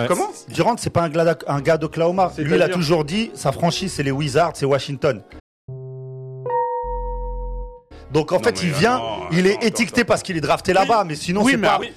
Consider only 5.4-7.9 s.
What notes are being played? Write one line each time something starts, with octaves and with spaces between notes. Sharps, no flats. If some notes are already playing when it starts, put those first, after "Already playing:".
C3
B4 A#5
F1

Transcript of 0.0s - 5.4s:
Comment Durant, c'est pas un, glada- un gars d'Oklahoma. Lui, il a toujours dit, sa franchise, c'est les Wizards, c'est Washington.